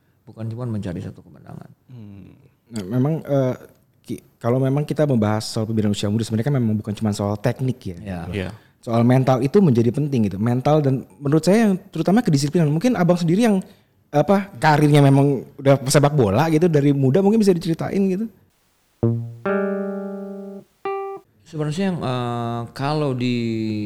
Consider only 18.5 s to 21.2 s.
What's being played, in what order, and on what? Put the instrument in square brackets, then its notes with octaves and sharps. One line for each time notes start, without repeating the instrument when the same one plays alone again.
[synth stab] A#2
[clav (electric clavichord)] G3 G#3
G4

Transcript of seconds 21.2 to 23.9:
Sebenarnya yang eh, kalau di